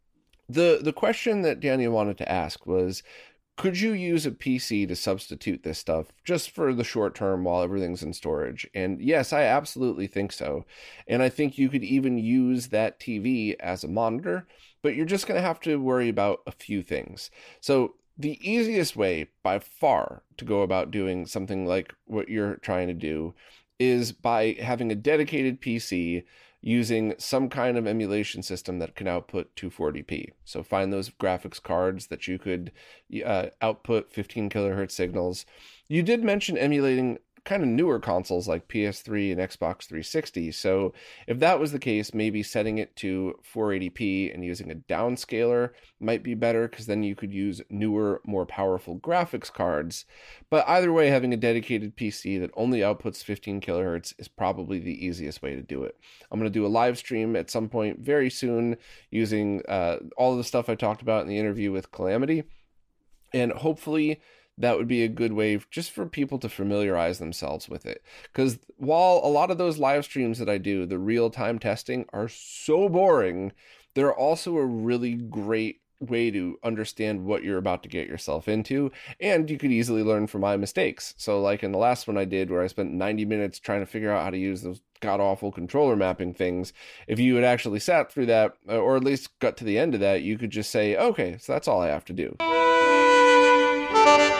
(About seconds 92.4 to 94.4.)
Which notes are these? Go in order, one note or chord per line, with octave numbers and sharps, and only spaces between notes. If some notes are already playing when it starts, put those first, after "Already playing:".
Already playing: E4
B4
D4
G4 A4
D4
D4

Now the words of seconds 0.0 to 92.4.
the the question that Daniel wanted to ask was could you use a PC to substitute this stuff just for the short term while everything's in storage? And yes, I absolutely think so. And I think you could even use that TV as a monitor, but you're just going to have to worry about a few things. So, the easiest way by far to go about doing something like what you're trying to do is by having a dedicated PC using some kind of emulation system that can output 240p. So find those graphics cards that you could uh, output 15 kilohertz signals. You did mention emulating kind of newer consoles like PS3 and Xbox 360. So if that was the case, maybe setting it to 480p and using a downscaler might be better because then you could use newer, more powerful graphics cards. But either way, having a dedicated PC that only outputs 15 kilohertz is probably the easiest way to do it. I'm going to do a live stream at some point very soon using uh, all the stuff I talked about in the interview with Calamity. And hopefully, that would be a good way just for people to familiarize themselves with it. Because while a lot of those live streams that I do, the real time testing, are so boring, they're also a really great way to understand what you're about to get yourself into and you could easily learn from my mistakes so like in the last one i did where i spent 90 minutes trying to figure out how to use those god awful controller mapping things. If you had actually sat through that, uh, or at least got to the end of that, you could just say, okay, so that's all I have to do.